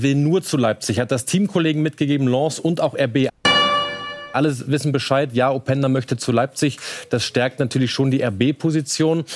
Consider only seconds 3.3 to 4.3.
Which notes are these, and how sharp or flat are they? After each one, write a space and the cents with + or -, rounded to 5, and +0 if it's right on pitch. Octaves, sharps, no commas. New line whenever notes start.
D5 -20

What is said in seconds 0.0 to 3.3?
Will nur zu Leipzig. Hat das Teamkollegen mitgegeben, Lens und auch RB.